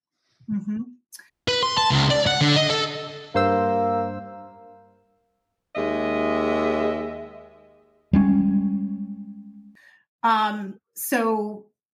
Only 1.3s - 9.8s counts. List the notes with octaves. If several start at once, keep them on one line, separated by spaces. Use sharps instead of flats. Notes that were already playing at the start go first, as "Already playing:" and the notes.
B4
C6
A5
C#2
D5
F#5
D3
D#5
A4
G2 A#3 C5 E6
D#2 G#3 D#5 E5
G3 G#3 C#4